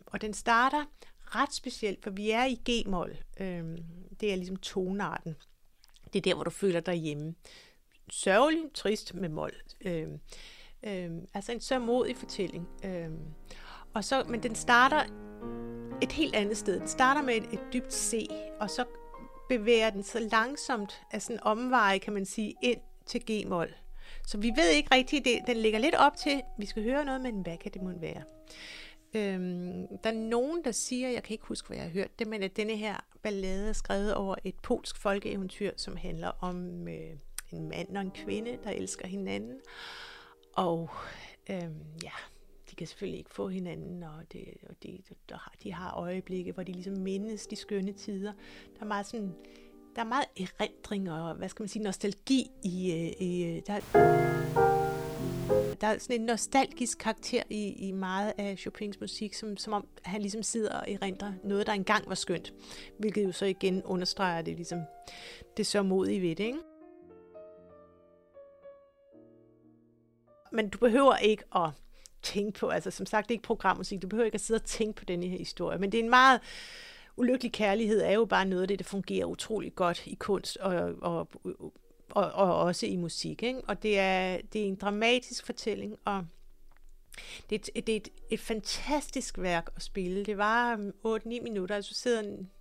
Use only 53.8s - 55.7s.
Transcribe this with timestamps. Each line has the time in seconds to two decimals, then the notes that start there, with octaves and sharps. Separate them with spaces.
53.94 C3 D#3 F4 G#4
54.56 G4 A#4
55.18 C3 F3
55.49 G#4 C5